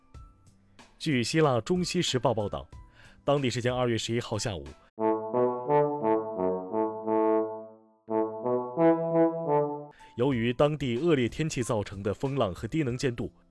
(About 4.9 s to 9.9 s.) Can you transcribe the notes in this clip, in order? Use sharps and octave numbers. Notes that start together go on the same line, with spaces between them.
A2
B2
D3
A2
F#2
A2
A2
A2
B2
E3
E3
D3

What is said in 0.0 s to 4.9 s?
据希腊《中西时报》报道，当地时间二月十一号下午，